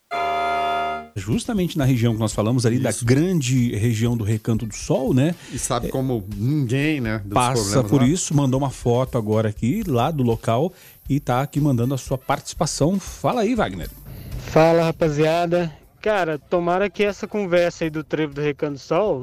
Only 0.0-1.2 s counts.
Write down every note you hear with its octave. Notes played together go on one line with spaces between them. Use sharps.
D#2 G#4 D5 F5